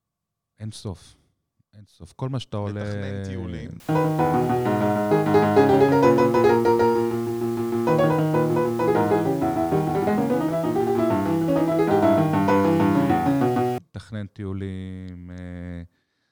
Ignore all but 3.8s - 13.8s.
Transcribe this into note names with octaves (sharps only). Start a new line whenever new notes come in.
D#3
B4
D#3
E2 B4
B2
B2
G#2
G#2
G#2
D#3 G#4
G#2
G#4
G#2
C#3 G#4
G4
C#3
G#4
C#3 A#4
A#2 B4
A#2 B4
A#2 B4
G#4
A#2 A#4
A#2 A#4
A#2 A#4
A#2
A#2
A#2
A#2
A#2
A#2
D#3 B4
C#5
D#3
B4
D#3
A#2 B4
A#2
B4
A#2
E3 B4
G#4
G#2 A#4
E3 G#4
C#3 G4
E2 E4
E2 E4
D#3 G3
E2
G3
E2 G#3
C#3 A#3
B3
E3
D#4
E3 E4
A#2 D#4
G4
A#2
G4
A#2 E4
G2
E3
E3
C#4
E3 D#4
E4
E3
G#4
G#2 G4
G2 E4
D#3
G2
G2 B4
E3
G2
C#3
E2
C#3
B2
B2